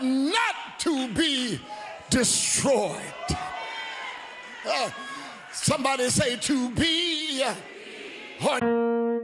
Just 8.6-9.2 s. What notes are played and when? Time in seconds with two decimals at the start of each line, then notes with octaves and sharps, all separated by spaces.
8.61 A#3